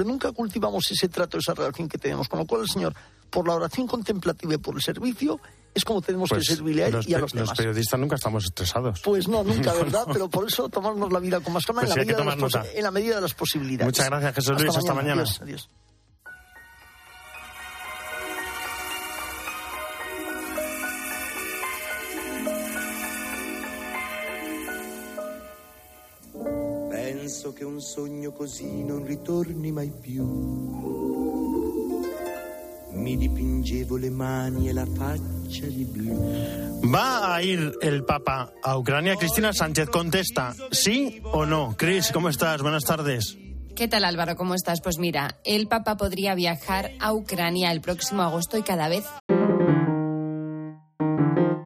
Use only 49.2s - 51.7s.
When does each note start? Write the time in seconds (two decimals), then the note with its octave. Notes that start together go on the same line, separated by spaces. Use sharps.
49.29 F3 G3
49.41 G#3
49.48 F3 G3
49.60 F3
49.67 D3 E3
49.87 D#3
51.00 D#3
51.17 D3 E3
51.36 D#3 F3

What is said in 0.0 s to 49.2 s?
Nunca cultivamos ese trato, esa relación que tenemos. Con lo cual, el Señor, por la oración contemplativa y por el servicio, es como tenemos que pues servirle a él y a los demás. Los periodistas nunca estamos estresados. Pues no, nunca, ¿verdad? Pero por eso tomarnos la vida con más calma pues en, la medida de las posibilidades. Muchas gracias, Jesús Luis. Hasta mañana. adiós. Sogno così non ritorni mai più. Mi dipingevo le mani e la faccia di blu. ¿Va a ir el Papa a Ucrania? Cristina Sánchez contesta, ¿sí o no? Cris, ¿cómo estás? Buenas tardes. ¿Qué tal Álvaro? ¿Cómo estás? Pues mira, el Papa podría viajar a Ucrania el próximo agosto y cada vez